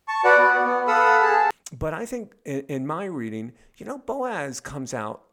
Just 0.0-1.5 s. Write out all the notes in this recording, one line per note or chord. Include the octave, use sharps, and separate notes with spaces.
A5 C#6
F#4 B4 D5 F#5
B3
B3
A4 F5 F#5 B5 D#6 E6
G#4 A5